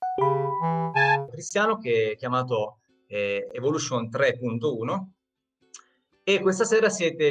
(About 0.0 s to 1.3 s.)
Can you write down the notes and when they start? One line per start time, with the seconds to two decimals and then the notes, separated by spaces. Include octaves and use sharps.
0.02 F#5
0.18 C#3 G4 B5
0.60 E3
0.95 C#3 G#5 A5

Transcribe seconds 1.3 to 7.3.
cristiano che è chiamato eh, Evolution 3.1 e questa sera siete,